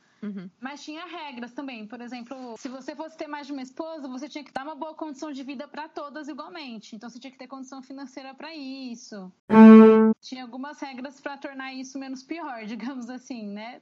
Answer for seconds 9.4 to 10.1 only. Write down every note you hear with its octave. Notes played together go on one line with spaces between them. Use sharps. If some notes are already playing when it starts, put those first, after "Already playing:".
A3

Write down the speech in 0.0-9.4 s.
Uhum. Mas tinha regras também. Por exemplo, se você fosse ter mais de uma esposa, você tinha que dar uma boa condição de vida para todas igualmente. Então você tinha que ter condição financeira para isso.